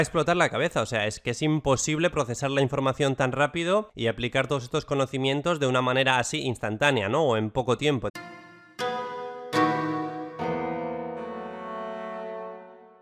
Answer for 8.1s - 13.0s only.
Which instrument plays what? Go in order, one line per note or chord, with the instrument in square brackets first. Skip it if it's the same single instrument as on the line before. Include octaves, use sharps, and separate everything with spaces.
[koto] F4
B3 G#4
D#3 B3 E4 F#4 G4
[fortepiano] E2 [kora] A#3 B3 C5
[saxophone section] F#3 A3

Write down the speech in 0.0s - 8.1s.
explotar la cabeza, o sea, es que es imposible procesar la información tan rápido y aplicar todos estos conocimientos de una manera así instantánea, ¿no? O en poco tiempo.